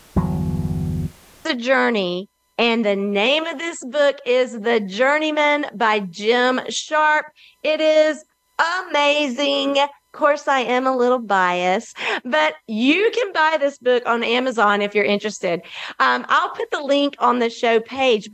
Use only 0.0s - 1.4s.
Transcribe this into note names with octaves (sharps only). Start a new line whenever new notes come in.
G1 E2 F#3